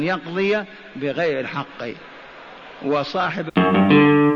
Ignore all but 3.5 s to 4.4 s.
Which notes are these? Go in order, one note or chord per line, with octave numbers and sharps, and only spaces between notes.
F#2
G2
D3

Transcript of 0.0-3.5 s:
يقضي بغير الحق. وصاحب